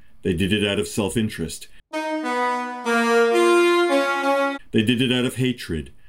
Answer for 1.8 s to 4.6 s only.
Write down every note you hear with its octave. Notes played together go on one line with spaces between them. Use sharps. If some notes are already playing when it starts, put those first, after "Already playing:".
D#4
B3
A#3
F4
C#4
C#4